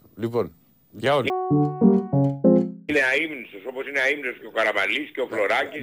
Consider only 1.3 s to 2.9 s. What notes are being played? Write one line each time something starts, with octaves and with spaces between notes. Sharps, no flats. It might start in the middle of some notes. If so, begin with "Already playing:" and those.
Already playing: F#4
D3
G3 A#3
C#3
F3 G#3 C4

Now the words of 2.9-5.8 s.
Είναι αείμνηστος, όπως είναι αείμνηστος και ο Καραμαλής και ο Φλωράκης.